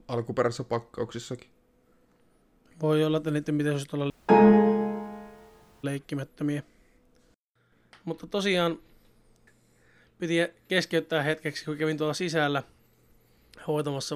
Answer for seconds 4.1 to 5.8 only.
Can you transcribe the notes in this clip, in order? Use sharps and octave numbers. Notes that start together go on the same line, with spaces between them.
G#3 F4 A4 G#5 A#5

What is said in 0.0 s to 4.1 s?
alkuperäisissä pakkauksissakin. voi olla, että niiden pitäisi olla